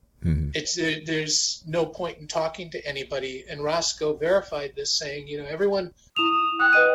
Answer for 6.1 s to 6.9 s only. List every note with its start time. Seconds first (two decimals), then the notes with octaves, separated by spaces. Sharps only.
6.16 E4 D#6 E7 F7
6.60 F#5 G5 D#6
6.73 B4 D#5 D#7